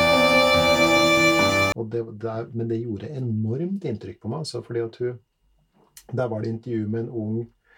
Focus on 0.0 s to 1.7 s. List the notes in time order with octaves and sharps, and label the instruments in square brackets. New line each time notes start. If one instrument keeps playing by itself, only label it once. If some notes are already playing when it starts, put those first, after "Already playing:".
Already playing: [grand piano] E2 E3 [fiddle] D5
[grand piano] C4
C4
E2
E3
E3
E3
G2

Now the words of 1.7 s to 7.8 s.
Det, det men det gjorde enormt inntrykk på meg. Altså, fordi at hun, Der var det intervju med en ung